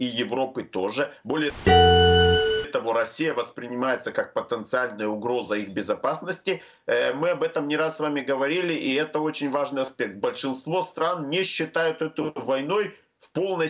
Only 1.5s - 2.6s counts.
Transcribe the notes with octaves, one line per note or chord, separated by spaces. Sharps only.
F2 G4 A4 A#4 F#5 F#6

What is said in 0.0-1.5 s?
Европы тоже. Более